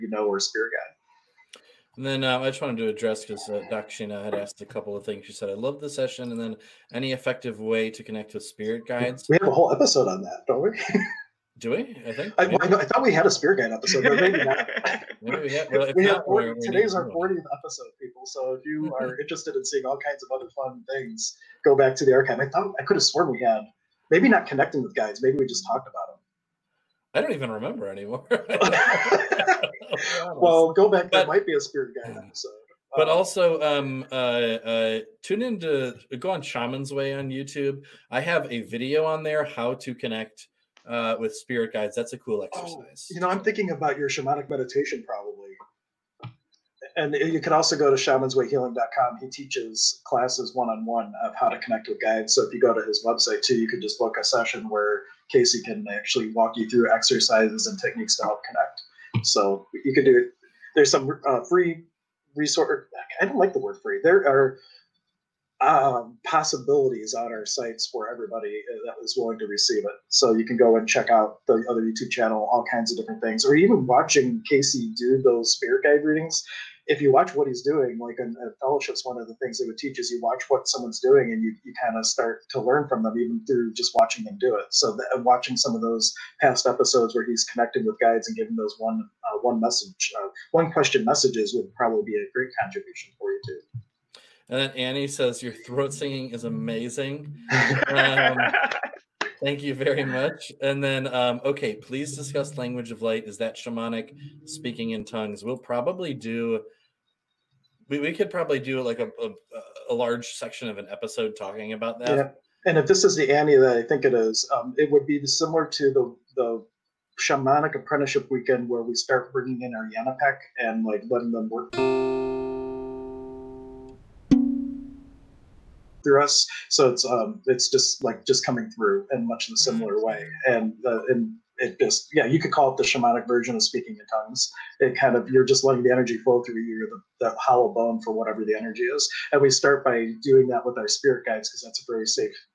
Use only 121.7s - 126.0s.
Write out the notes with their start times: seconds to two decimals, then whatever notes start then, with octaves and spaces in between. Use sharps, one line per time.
121.73 C3 F4
124.31 B3 C#4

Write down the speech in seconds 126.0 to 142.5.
through us. So it's um it's just like just coming through in much in a similar way. And uh, and it just yeah you could call it the shamanic version of speaking in tongues. It kind of you're just letting the energy flow through you. You're the, the hollow bone for whatever the energy is. And we start by doing that with our spirit guides because that's a very safe